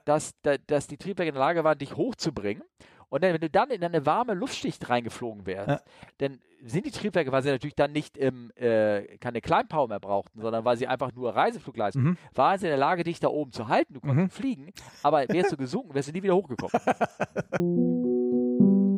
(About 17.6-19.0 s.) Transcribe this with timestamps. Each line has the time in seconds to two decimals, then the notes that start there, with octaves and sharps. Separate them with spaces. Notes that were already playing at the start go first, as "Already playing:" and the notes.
Already playing: F3
17.76 B3
18.04 F#4
18.32 B3
18.60 G3